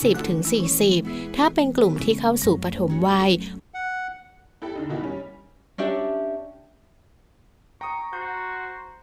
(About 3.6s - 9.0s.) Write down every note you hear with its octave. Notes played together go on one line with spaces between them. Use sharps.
F#5
E4 G4 A4 G5
D3 D4 D#4
B2 D#3 E3 D#4 E4 F#4
G3 C#4
C#4 D4 G4 E5
G5 A#5 C#6 D#6
F#4 C5 G6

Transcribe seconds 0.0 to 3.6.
20-40 ถ้าเป็นกลุ่มที่เข้าสู่ปฐมวัย